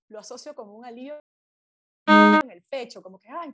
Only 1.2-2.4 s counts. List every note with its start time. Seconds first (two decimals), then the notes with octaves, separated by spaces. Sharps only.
2.08 G#3 D#4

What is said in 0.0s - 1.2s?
lo asocio como un alivio